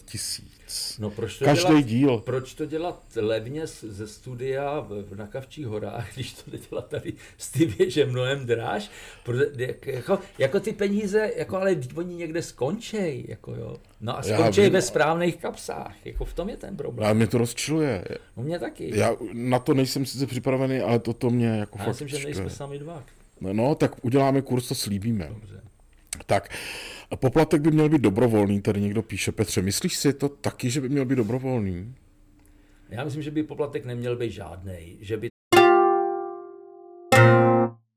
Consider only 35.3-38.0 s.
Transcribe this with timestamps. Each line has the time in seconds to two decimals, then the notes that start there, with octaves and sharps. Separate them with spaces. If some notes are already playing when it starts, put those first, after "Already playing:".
35.52 F4 G4
37.12 A#2 C4